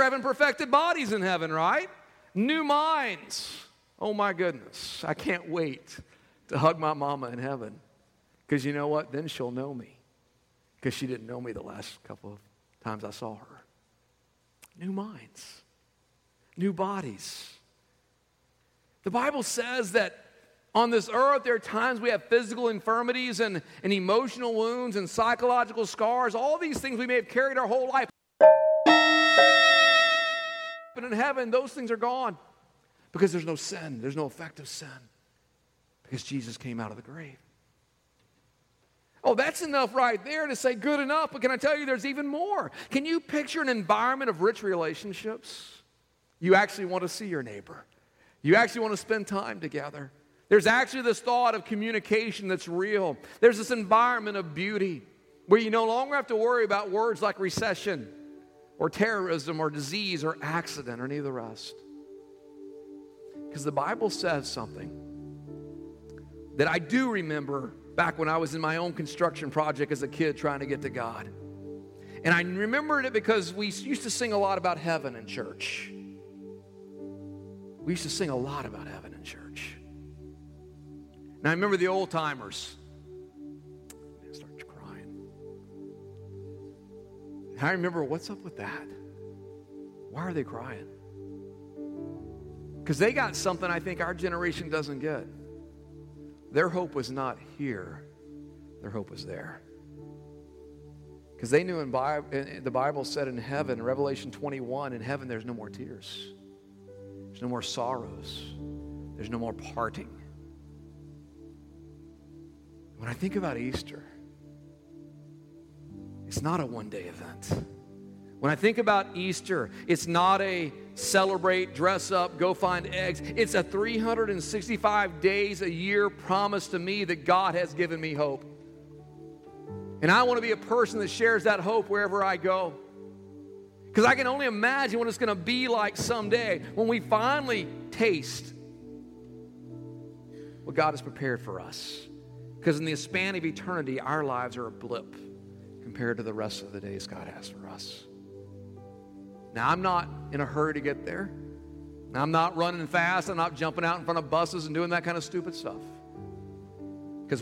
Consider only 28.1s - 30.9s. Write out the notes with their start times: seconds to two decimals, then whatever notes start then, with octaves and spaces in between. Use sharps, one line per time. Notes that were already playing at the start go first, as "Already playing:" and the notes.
28.41 C#5 D#5 A5
28.86 D#4 E5 F5 A#5 A#6
29.38 C#5 F5